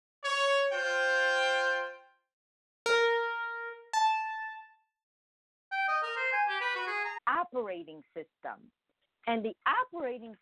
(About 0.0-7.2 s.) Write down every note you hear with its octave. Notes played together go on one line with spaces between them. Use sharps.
C#5
F4 C5 G5
A#4
A5
G5
D#5
A#4
C5
G#5
G4
B4
F#4
G#4
A#5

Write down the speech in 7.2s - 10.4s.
operating system. And the operating